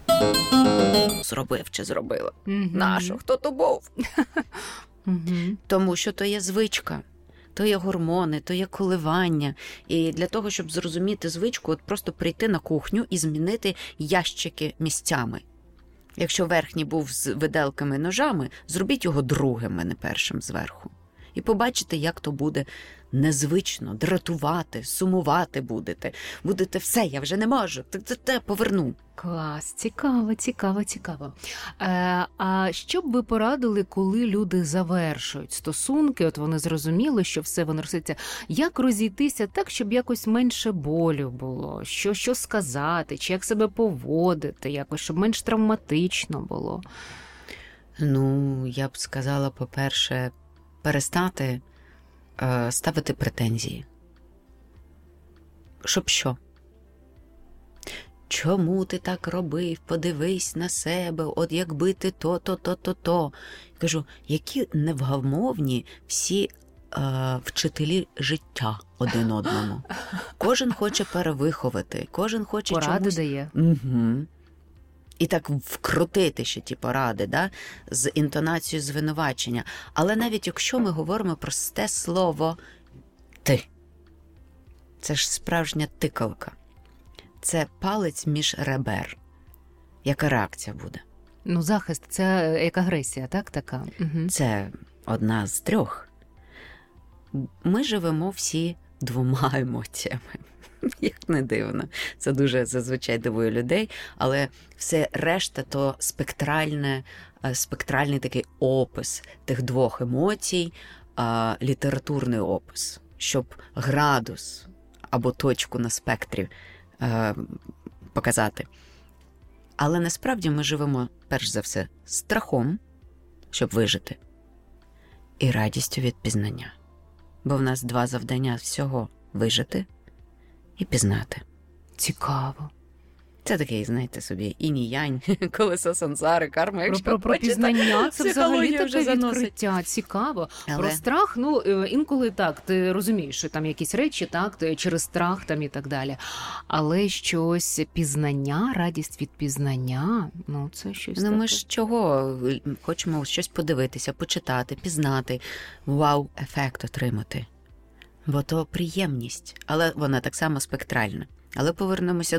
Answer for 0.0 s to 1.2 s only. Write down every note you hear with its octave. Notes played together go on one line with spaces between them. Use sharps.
E4
G#2
C5
C4
G#2
G2
G#3
D6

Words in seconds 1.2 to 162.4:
зробив чи зробила? Угу. Нащо? Хто то був? Угу. Тому що то є звичка то є гормони, то є коливання. І для того, щоб зрозуміти звичку, от просто прийти на кухню і змінити ящики місцями. Якщо верхній був з виделками ножами, зробіть його другим, а не першим зверху. І побачите, як то буде незвично, дратувати, сумувати будете. Будете все, я вже не можу. Так це те поверну. Клас, цікаво, цікаво, цікаво. Е, А що б ви порадили, коли люди завершують стосунки? От вони зрозуміли, що все воно роситься. Як розійтися так, щоб якось менше болю було? Що що сказати, чи як себе поводити, якось, щоб менш травматично було? Ну, я б сказала, по-перше, перестати е, ставити претензії. Щоб що? Чому ти так робив? Подивись на себе, от якби ти то, то, то, то, то. Кажу, які невгамовні всі е, вчителі життя один одному. Кожен хоче перевиховати, кожен хоче Поради чомусь... дає. Угу. І так вкрутити ще ті поради, да? з інтонацією звинувачення. Але навіть якщо ми говоримо про те слово ти, це ж справжня тикалка це палець між ребер. Яка реакція буде? Ну, захист це як агресія, так? така? Угу. Це одна з трьох. Ми живемо всі двома емоціями. Як не дивно, це дуже зазвичай дивує людей, але все решта то спектральне, е, спектральний такий опис тих двох емоцій, літературний опис, щоб градус або точку на спектрі Е, показати. Але насправді ми живемо, перш за все, страхом, щоб вижити, і радістю від пізнання. Бо в нас два завдання всього вижити і пізнати. Цікаво. Це такий, знаєте собі, інь-янь, колесо сансари, карма. Якщо про, про пізнання це взагалі таке вже відкриття. Цікаво. Але... Про страх, ну е, інколи так, ти розумієш, що там якісь речі, так, через страх там і так далі. Але щось пізнання, радість від пізнання, ну це щось. Ну, таке. ми ж чого хочемо щось подивитися, почитати, пізнати, вау-ефект отримати. Бо то приємність, але вона так само спектральна. Але повернемося